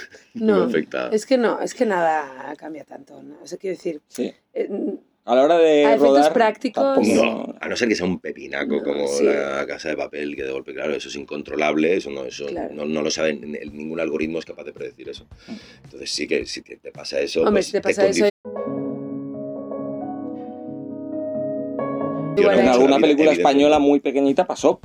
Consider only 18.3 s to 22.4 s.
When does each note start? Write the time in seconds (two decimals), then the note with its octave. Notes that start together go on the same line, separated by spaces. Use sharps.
18.45 G#3 B4
18.56 C#5
18.67 C#3
18.78 C#5
18.89 C#3
19.11 C#3
19.34 C#3 D#5
19.56 G#3 C#5
19.71 C#5
19.79 C#3 D#5
20.01 D#4 F#5
20.23 B3
20.45 D#4
20.68 C#3
20.90 D#4
21.12 D#4 D#5
21.34 C#3 D#5
21.57 B3
21.79 C#3 C#5
22.01 D#3 C#5